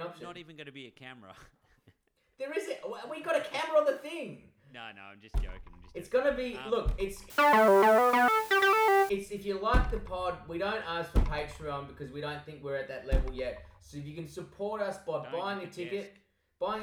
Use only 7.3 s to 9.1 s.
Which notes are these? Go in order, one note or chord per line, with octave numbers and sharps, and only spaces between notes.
D4
A3
G3
A3
B3
B3
A4
G4
G4
A4
G4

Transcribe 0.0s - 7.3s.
option. Not even going to be a camera. There is it. We got a camera on the thing. No, no, I'm just joking. I'm just It's joking. gonna be Um, look. It's